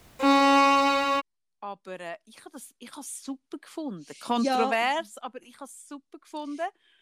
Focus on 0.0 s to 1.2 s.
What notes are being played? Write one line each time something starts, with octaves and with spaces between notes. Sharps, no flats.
C#4